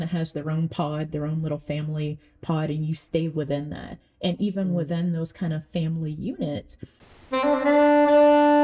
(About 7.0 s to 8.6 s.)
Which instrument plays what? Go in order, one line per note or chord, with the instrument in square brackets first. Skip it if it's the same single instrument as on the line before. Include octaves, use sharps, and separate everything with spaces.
[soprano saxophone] C4
D4
C4
D4
D4